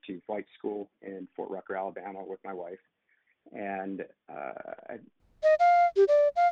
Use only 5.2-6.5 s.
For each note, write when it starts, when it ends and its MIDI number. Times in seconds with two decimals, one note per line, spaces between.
5.43 5.54 75
5.60 5.86 77
5.96 6.04 67
6.08 6.28 74
6.36 6.47 77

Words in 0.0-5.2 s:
to flight school in Fort Rucker, Alabama with my wife. And uh,